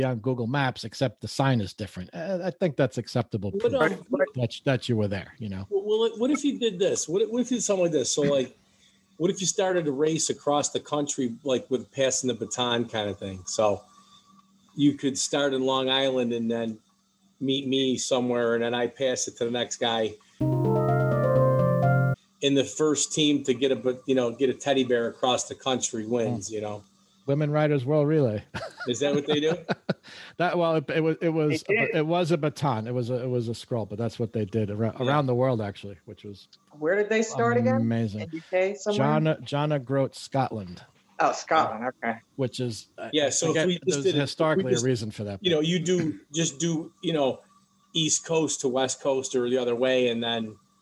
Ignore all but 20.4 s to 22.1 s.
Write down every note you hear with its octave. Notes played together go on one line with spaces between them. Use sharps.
C3 D#4
F4
G3 A4
D#5
C3 F5
D#5
A#3 D5
C5
C3 C5
F3 D5
C3 F5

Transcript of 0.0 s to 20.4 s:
on Google Maps, except the sign is different. I think that's acceptable proof um, that, that you were there. You know. Well, what if you did this? What, what if you did something like this? So, like, what if you started a race across the country, like with passing the baton kind of thing? So, you could start in Long Island and then meet me somewhere, and then I pass it to the next guy.